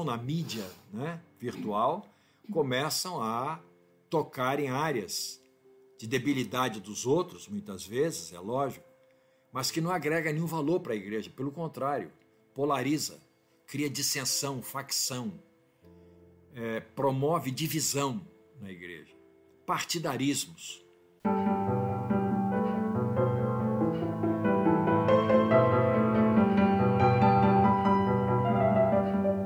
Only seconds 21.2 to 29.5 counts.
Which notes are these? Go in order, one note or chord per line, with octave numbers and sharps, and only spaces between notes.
G3 A4
G3
B2
B2
G3
G3
A3 B4
A3
B2
B2 C5
A3
A3
E3
A2
A2
G3 B4
E3 A4
A2 B4
A3 C5
A3 C5
B2 E5
B2
A3
A3
G3
G3
B2
B2 G5
G3 A5
G3 A5
G3 B5
G3 B5
B2
B2
F5
G3
F5
E5
G3 E5
G3 D5
G3
D5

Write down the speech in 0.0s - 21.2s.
na mídia né, virtual, começam a tocar em áreas de debilidade dos outros, muitas vezes, é lógico, mas que não agrega nenhum valor para a igreja, pelo contrário, polariza, cria dissensão, facção, é, promove divisão na igreja, partidarismos.